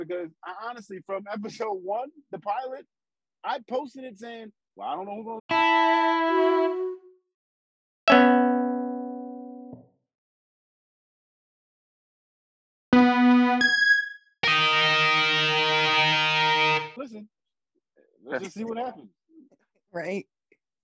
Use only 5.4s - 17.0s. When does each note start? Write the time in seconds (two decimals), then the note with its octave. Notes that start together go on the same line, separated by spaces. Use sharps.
5.51 E4 A5
6.29 F#4
8.08 B3 C#4 E5
12.93 B3
13.61 G#6
14.44 A#4 D#5